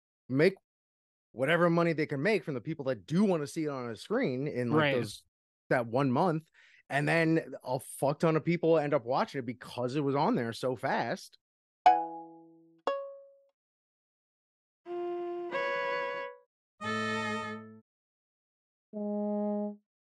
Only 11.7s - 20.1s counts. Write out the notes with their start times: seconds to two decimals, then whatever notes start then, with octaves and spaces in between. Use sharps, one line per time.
11.86 E3 F#5 G#5
12.87 C#5
14.87 F4
15.52 B4 C#5
16.81 A2 A4 D#5
18.95 G#3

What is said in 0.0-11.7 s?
make whatever money they can make from the people that do want to see it on a screen in like Right. those that one month. And then a fuck ton of people end up watching it because it was on there so fast.